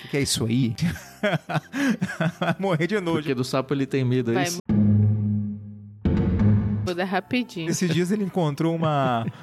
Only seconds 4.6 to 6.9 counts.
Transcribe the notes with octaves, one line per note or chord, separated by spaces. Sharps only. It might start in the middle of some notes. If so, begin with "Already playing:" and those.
G#2
F2
F#2
G#2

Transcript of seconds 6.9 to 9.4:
mudar rapidinho. Esses dias ele encontrou uma,